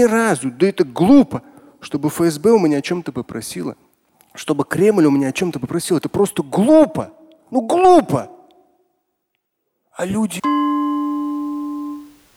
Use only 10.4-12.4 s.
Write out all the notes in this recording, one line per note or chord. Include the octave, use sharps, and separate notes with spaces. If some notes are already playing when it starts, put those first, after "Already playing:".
D4 C6